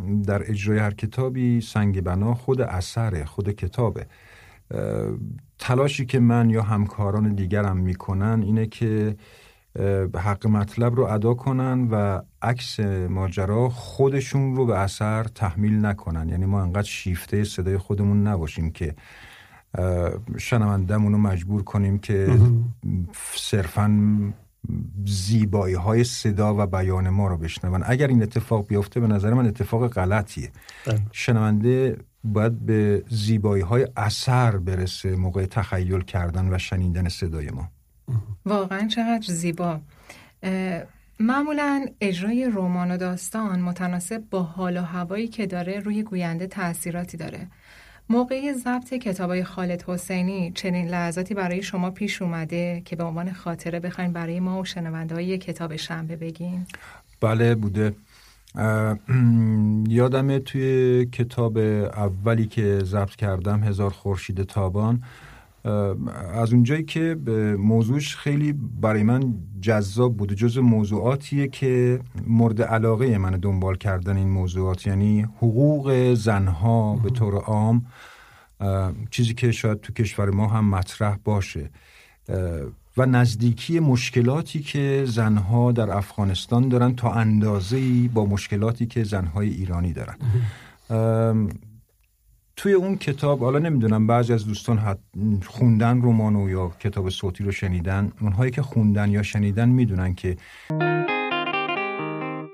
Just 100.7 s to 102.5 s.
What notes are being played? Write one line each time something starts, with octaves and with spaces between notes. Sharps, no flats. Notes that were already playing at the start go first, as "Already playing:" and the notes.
Already playing: D#3
F4
D#4
C4 G#4
D#3 F4
F4
C4 G4
F4
G#3 G4
D#3
C4